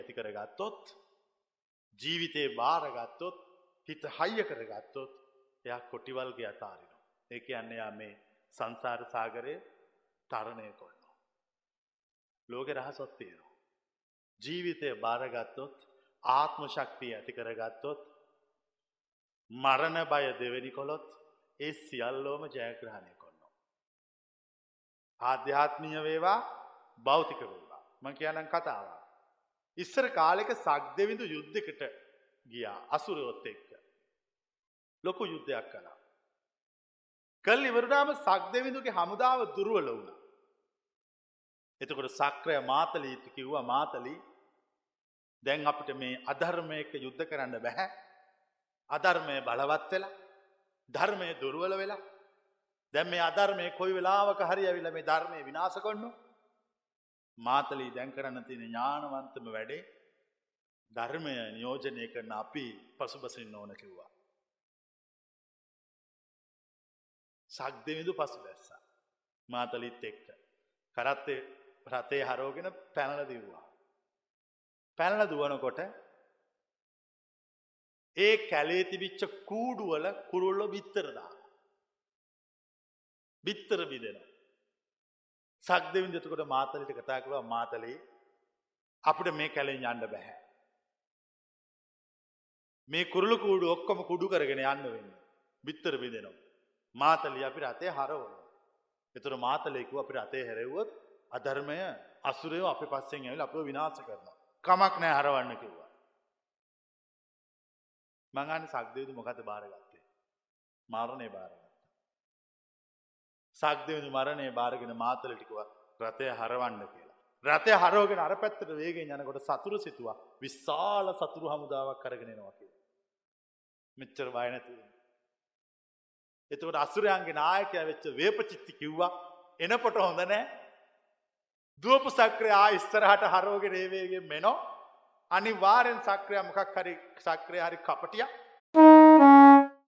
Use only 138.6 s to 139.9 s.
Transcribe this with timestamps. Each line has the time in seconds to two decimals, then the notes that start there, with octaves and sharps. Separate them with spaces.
138.76 D#4
139.19 C#4